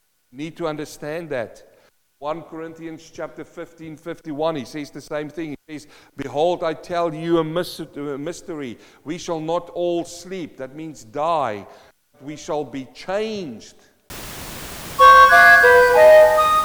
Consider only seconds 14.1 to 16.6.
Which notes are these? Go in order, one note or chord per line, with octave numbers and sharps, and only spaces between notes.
C5 C#6
F5 D6 F#6 G#6
B4 G6
D#5 G#5 A5
D#6